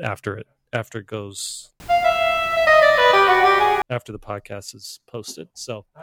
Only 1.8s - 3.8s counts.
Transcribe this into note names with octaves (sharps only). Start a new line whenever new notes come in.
F5
E5
E5
D#5
D5
B4
G4
F#4
G4
G#4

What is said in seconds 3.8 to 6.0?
after the podcast is posted. So